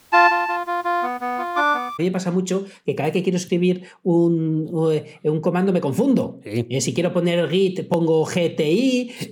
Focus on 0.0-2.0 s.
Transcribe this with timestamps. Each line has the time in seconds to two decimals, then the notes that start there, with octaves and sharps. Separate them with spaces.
0.12 F4 A5
0.31 F4
0.48 F4
0.67 F4
0.84 F4
1.02 B3
1.21 B3
1.38 F4
1.56 D4 D6
1.74 B3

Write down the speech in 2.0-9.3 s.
mí me pasa mucho que cada vez que quiero escribir un, eh, un comando me confundo. si quiero poner git, pongo GTI,